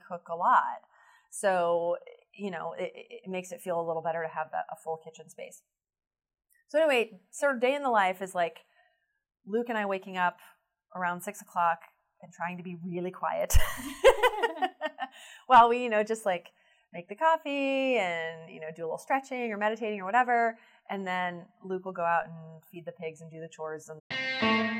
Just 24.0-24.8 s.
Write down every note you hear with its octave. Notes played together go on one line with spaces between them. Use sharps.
C4
A3 A#3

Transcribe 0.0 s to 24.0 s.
cook a lot. So, you know, it, it makes it feel a little better to have that a full kitchen space. So anyway, sort of day in the life is like Luke and I waking up around six o'clock and trying to be really quiet while we, you know, just like make the coffee and, you know, do a little stretching or meditating or whatever. And then Luke will go out and feed the pigs and do the chores on